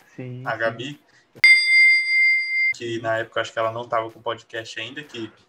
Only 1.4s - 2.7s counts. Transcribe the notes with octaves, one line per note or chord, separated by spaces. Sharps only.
C7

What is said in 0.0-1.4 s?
Sim. A Gabi, sim.